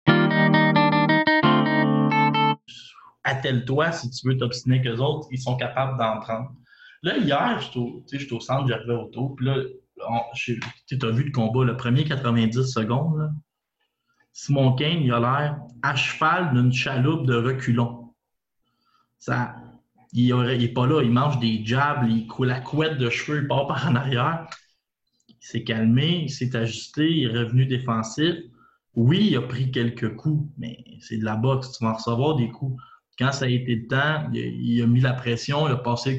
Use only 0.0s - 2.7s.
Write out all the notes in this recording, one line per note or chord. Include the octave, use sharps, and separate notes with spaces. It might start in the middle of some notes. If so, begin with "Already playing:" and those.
D#3 G3 A#3 F4
D#4
D#4
D4
D4
D#4
D#4
D3 A3 C4 F4
D#4
A4
A4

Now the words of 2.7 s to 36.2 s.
attelle-toi si tu veux t'obstiner qu'eux autres, ils sont capables d'en prendre. Là, hier, au, sais, j'étais au centre, j'arrivais auto, puis là, je- tu as vu le combat, le premier 90 secondes, là. Simon Kane, il a l'air à cheval d'une chaloupe de reculons. Ça, il, aurait- il est pas là, il mange des jabs, il coule la couette de cheveux, il part par en arrière. Il s'est calmé, il s'est ajusté, il est revenu défensif. Oui, il a pris quelques coups, mais c'est de la boxe, tu vas en recevoir des coups. Quand ça a été le temps, il a, mis la pression, il a passé le